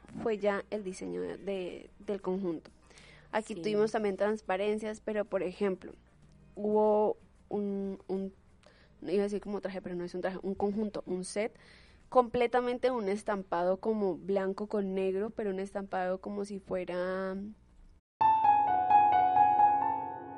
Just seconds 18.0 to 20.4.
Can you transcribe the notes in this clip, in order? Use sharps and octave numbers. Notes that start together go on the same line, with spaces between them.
A5
G#5
F#5
G#5
F#5
G#5
G#5
A5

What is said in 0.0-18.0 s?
fue ya el diseño de, de- del conjunto. Aquí Sí. tuvimos también transparencias, pero por ejemplo, hubo un, un, no iba a decir como traje, pero no es un traje, un conjunto, un set completamente un estampado como blanco con negro, pero un estampado como si fuera,